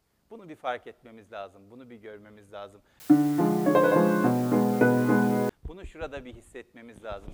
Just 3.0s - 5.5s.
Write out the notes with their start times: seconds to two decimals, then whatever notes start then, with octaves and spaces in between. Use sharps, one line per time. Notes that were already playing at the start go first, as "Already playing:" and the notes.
3.10 D3
3.38 F3 G#3
3.66 D3 C#5
3.75 C5
3.83 B4
3.92 F3 G#3 C5
4.24 B2
4.52 G#3 B3
4.81 B2 B4
5.09 G#3 B3